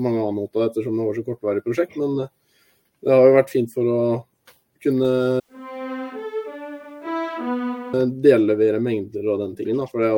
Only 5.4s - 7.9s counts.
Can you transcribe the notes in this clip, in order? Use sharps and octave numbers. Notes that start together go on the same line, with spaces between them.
C4
A4
D4
E4
B3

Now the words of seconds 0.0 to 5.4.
mange A-nota ettersom det var så kortvarig prosjekt, men eh, det har jo vært fint for å kunne